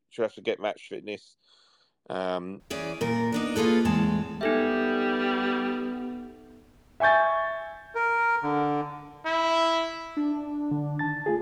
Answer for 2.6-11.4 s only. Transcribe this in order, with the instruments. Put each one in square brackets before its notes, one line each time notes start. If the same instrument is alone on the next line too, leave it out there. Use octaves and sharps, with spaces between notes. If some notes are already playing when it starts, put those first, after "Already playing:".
[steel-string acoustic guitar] E3 C#4 G#4 D5
A#2 F4 A#4
B3 D4 D#4
A#3 F4 G#4 A4 B4
E2 A2 G#3 C4 A5
[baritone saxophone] G3 [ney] B3 [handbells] D#4 A4 E5
[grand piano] E5 G#5 C#6 G6 A6
[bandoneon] A#4
D3
[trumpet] E4
[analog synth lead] D4
[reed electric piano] D3
D#3 A5 A6
A3 F4 G#4